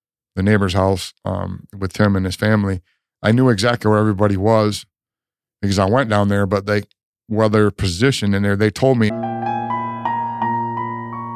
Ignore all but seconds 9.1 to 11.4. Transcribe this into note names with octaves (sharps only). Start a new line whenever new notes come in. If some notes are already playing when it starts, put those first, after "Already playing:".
Already playing: A#2 E5
G5
G5
G#5
B5
A#5
A#2 A#5
B5
C#6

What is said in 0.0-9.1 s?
the neighbor's house, um, with Tim and his family, I knew exactly where everybody was because I went down there. But they, where their position in there, they told me.